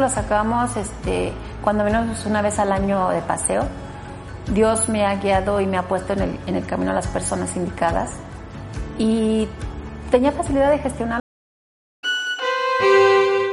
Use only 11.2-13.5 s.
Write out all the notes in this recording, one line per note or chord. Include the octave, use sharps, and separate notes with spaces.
F#6
B4 C5
G4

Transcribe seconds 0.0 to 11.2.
los sacamos este, cuando menos una vez al año de paseo. Dios me ha guiado y me ha puesto en el, en el camino a las personas indicadas. Y tenía facilidad de gestionar